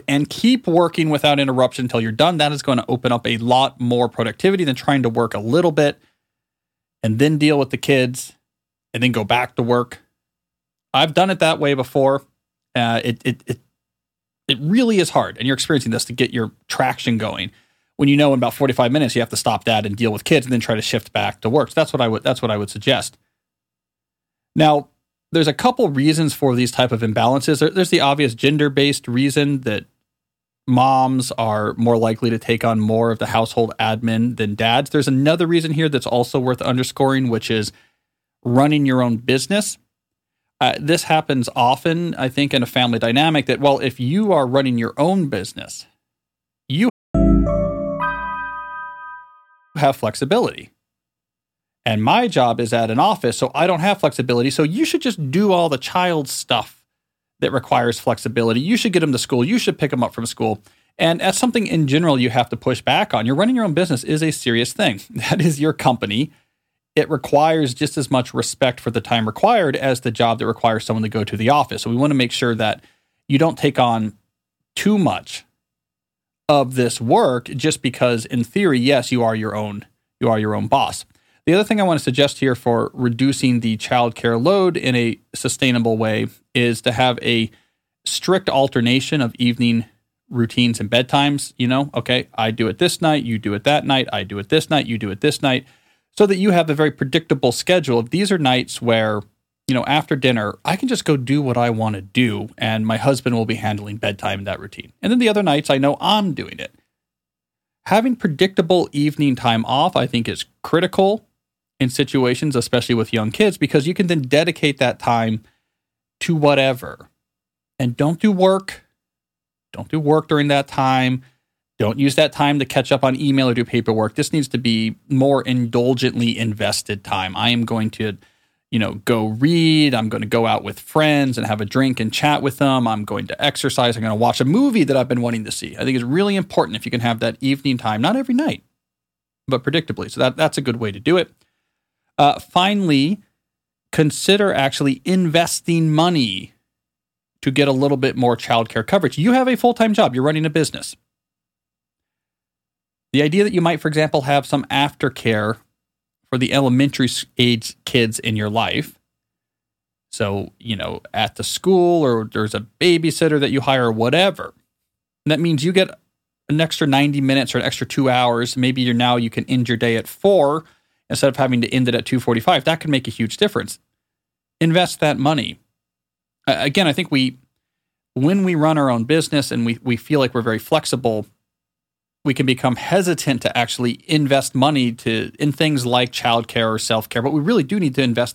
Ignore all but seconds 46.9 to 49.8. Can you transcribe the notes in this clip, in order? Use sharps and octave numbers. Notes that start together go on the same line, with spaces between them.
G#1 E3 G3 C#4 E5
D5 C#6
B5 D#6 G6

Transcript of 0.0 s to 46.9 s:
and keep working without interruption until you're done. That is going to open up a lot more productivity than trying to work a little bit and then deal with the kids and then go back to work. I've done it that way before. Uh, it, it, it, it really is hard, and you're experiencing this to get your traction going. When you know in about 45 minutes you have to stop that and deal with kids, and then try to shift back to work. So that's what I would that's what I would suggest. Now, there's a couple reasons for these type of imbalances. There, there's the obvious gender-based reason that moms are more likely to take on more of the household admin than dads. There's another reason here that's also worth underscoring, which is running your own business. Uh, this happens often, I think, in a family dynamic that, well, if you are running your own business, you